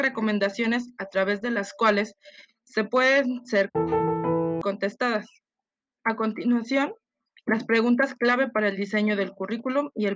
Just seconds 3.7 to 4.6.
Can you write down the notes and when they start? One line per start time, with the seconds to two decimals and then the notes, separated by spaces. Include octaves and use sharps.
3.75 E2 A4
3.92 A4
4.00 E2
4.07 A4
4.24 E3 B4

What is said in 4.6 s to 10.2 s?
contestadas. A continuación, las preguntas clave para el diseño del currículum y el